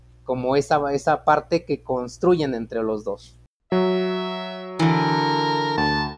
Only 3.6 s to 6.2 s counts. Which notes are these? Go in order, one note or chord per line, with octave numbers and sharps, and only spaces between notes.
F#3 E5
D3 E3 A#4
D2 A5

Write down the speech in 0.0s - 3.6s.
como esa, esa parte que construyen entre los dos.